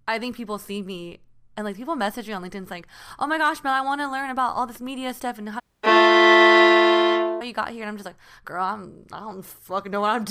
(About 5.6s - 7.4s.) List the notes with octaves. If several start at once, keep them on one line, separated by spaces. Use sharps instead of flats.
A3 F4